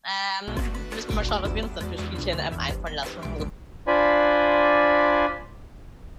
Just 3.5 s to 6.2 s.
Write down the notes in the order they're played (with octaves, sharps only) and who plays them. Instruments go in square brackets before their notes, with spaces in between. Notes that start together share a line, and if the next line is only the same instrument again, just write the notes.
[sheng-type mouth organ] D4 F4 C5 D5 G#5 B5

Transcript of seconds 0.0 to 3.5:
Ähm, müssen wir mal schauen, was wir uns dann für Spielchen ähm, einfallen lassen, um unsere